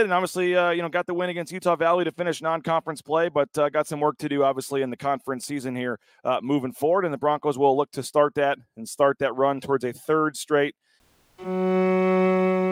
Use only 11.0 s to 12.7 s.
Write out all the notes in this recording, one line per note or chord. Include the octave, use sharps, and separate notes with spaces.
F#3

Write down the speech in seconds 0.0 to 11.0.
And obviously, uh, you know, got the win against Utah Valley to finish non-conference play, but uh, got some work to do, obviously, in the conference season here uh, moving forward. And the Broncos will look to start that and start that run towards a third straight